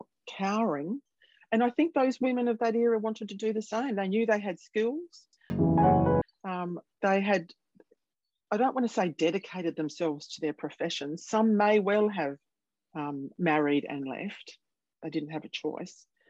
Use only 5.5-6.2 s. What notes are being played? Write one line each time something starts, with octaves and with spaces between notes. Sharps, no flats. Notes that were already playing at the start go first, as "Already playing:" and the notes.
Already playing: F#1
E2 C#3 E3
G#5
F#1 C#5 F#5
B4